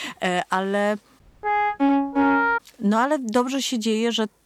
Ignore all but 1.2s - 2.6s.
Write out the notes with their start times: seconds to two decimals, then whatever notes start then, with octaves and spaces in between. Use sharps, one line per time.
1.45 G#4
1.80 C#4
2.15 C#4 A#4